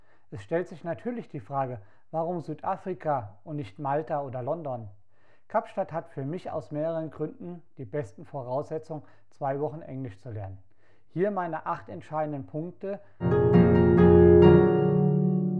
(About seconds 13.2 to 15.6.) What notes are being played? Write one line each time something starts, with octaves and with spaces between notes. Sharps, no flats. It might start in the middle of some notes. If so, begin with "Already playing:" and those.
Already playing: F1 A#2 A#4
G#4
F2 F3 A#3 A#4
A#4
F2 G#4
D3 F#3 D4 A#4